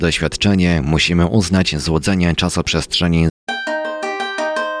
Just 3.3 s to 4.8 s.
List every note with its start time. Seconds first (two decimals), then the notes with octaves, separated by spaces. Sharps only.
3.48 G5
3.67 D#4
3.85 C5
4.03 G4
4.20 G5
4.38 D#4
4.56 C5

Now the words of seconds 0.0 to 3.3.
doświadczenie, musimy uznać złudzenie czasoprzestrzeni